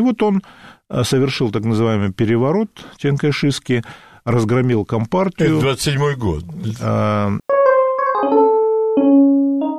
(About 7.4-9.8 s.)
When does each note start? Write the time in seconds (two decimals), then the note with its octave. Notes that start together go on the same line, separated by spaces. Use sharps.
7.49 C#5
7.66 C5
7.99 C#5
8.06 C5
8.15 G#4
8.23 C#4
8.32 A4
8.97 C#4
9.61 D#4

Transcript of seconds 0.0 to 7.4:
И вот он э, совершил так называемый переворот Чанкашистский, разгромил Компартию. Это 27-й год. А,